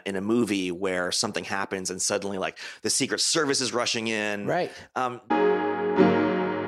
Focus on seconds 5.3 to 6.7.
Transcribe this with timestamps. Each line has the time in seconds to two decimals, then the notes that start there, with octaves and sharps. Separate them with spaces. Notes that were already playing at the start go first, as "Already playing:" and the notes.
Already playing: G#2 F#3 A#3 G#4 G#5
5.96 G#2 F#3 A#3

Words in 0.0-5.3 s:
in a movie where something happens and suddenly like the secret service is rushing in. Right. Um,